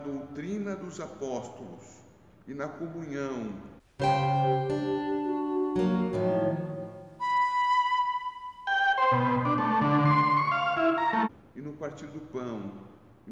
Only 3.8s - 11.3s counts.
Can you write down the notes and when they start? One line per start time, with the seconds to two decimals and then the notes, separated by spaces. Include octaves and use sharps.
4.00 C#3 G4 C5 G5
4.70 D4
5.25 F#4
5.76 F#3 A#3
6.13 A2 D#3 F3 C#5
7.20 B5
8.67 G5
8.98 C5
9.12 B2
9.45 D4
9.58 A3
9.81 D3
10.05 C6
10.37 C#6
10.51 F5
10.77 E4
10.98 A#5
11.13 A3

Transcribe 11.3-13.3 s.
e no partir do pão, e